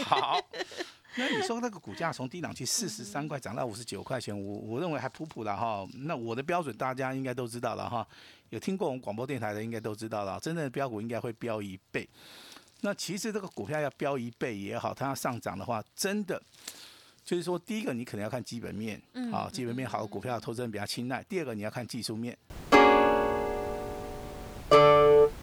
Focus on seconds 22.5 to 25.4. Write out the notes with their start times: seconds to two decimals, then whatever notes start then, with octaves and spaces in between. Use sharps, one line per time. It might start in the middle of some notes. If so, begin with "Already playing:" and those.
22.72 A#3 C#4 D4 F#4 G#4
24.71 D3 A4 D5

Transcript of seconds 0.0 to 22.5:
好，那你说那个股价从低档期 四十三块涨到五十九块钱，我我认为还普普了哈。那我的标准大家应该都知道了哈，有听过我们广播电台的应该都知道了，真正的标股应该会标一倍。那其实这个股票要标一倍也好，它要上涨的话，真的就是说，第一个你可能要看基本面，啊，基本面好的股票投资人比较青睐；第二个你要看技术面。